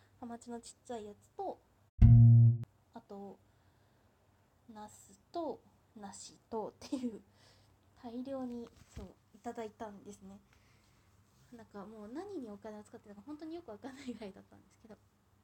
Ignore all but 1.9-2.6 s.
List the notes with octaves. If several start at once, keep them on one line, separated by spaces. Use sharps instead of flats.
A#2